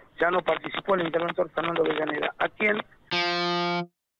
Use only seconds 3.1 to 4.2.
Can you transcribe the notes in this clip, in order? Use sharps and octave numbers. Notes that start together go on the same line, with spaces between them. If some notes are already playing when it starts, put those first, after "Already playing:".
F3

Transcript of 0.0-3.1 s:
ya no participó el interventor Fernando Villanera, a quien